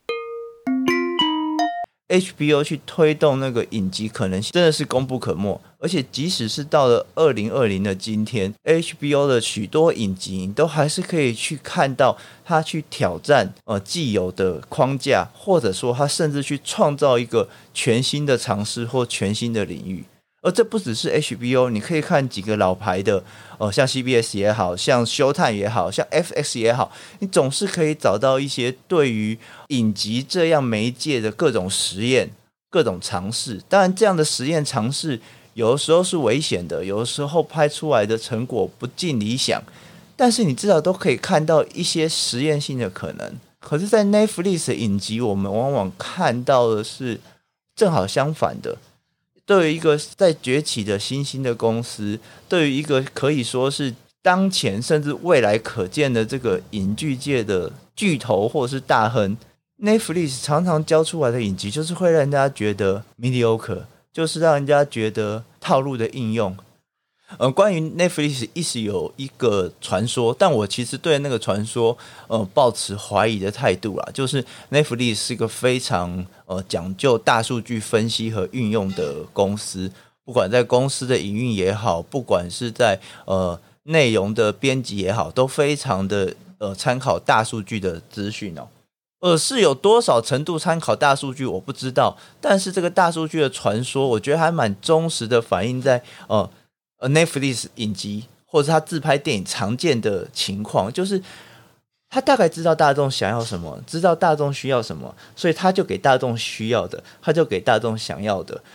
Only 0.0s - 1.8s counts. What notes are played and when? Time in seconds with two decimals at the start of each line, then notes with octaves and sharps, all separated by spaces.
0.09 A#4
0.67 C4
0.88 F4 B6 D7
1.19 D#4 B5
1.59 F5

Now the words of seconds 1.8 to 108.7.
HBO 去推动那个影集可能性真的是功不可没，而且即使是到了二零二零的今天，HBO 的许多影集你都还是可以去看到他去挑战呃既有的框架，或者说他甚至去创造一个全新的尝试或全新的领域。而这不只是 HBO，你可以看几个老牌的，哦、呃，像 CBS 也好，像 Showtime 也好，像 FX 也好，你总是可以找到一些对于 影集这样媒介的各种实验、各种尝试。当然，这样的实验尝试有的时候是危险的，有的时候拍出来的成果不尽理想，但是你至少都可以看到一些实验性的可能。可是，在 Netflix 影集，我们往往看到的是 正好相反的。对于一个在崛起的新兴的公司，对于一个可以说是当前甚至未来可见的这个影剧界的巨头或者是大亨，Netflix 常常交出来的影集就是会让人家觉得 mediocre，就是让人家觉得套路的应用。呃，关于 Netflix 一直有一个传说，但我其实对那个传说，呃，抱持怀疑的态度啦。就是 Netflix 是一个非常呃讲究大数据分析和运用的公司，不管在公司的营运也好，不管是在呃内容的编辑也好，都非常的呃参考大数据的资讯哦。呃，是有多少程度参考大数据，我不知道。但是这个大数据的传说，我觉得还蛮忠实的反映在呃。呃，Netflix 影集或者是他自拍电影常见的情况，就是 他大概知道大众想要什么，知道大众需要什么，所以他就给大众需要的，他就给大众想要的。